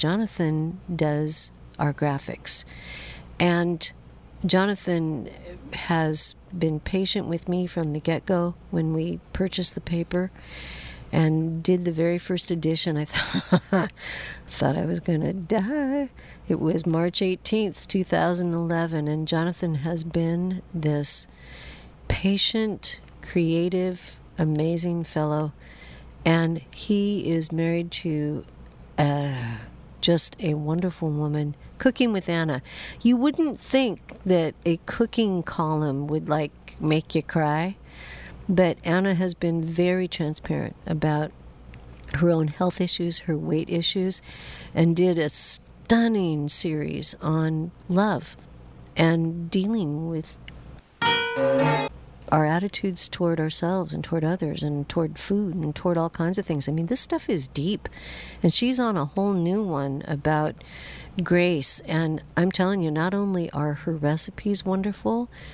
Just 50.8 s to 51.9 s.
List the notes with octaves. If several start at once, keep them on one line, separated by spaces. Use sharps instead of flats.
A#4 B4
C3
D3 A3 C#4
G#4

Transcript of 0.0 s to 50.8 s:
Jonathan does our graphics. And Jonathan has been patient with me from the get go when we purchased the paper and did the very first edition. I thought, thought I was going to die. It was March 18th, 2011, and Jonathan has been this patient, creative, amazing fellow. And he is married to uh, just a wonderful woman. Cooking with Anna. You wouldn't think that a cooking column would like make you cry, but Anna has been very transparent about her own health issues, her weight issues, and did a stunning series on love and dealing with